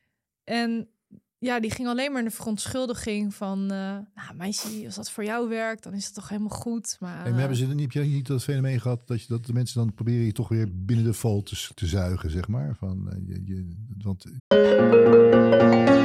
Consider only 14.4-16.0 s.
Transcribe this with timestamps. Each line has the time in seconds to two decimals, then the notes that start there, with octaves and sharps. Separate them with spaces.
14.51 G#3 C#5
14.72 C5
14.78 A#2
14.92 A#4
15.06 A#2
15.13 A#4
15.32 A#2 C5
15.52 C#5
15.60 A#2
15.73 G5
15.87 C#4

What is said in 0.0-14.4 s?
En ja, die ging alleen maar in de verontschuldiging van... Uh, nou meisje, als dat voor jou werkt, dan is het toch helemaal goed. Maar, hey, maar hebben ze niet, heb je niet dat fenomeen gehad... dat, je, dat de mensen dan proberen je toch weer binnen de val te, te zuigen, zeg maar? Van, uh, je, je, want